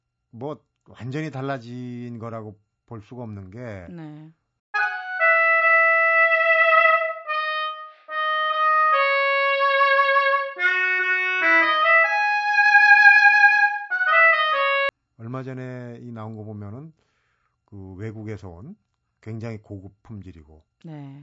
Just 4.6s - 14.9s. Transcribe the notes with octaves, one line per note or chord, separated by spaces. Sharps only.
G#5
F#5
E5
E5
D#5
D#5
D#5
C#5
F#4
F#4
E4
D#5
E5
G#5
F#5
D#5
E5
D#5
C#5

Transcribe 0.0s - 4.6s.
뭐 완전히 달라진 거라고 볼 수가 없는 게 네.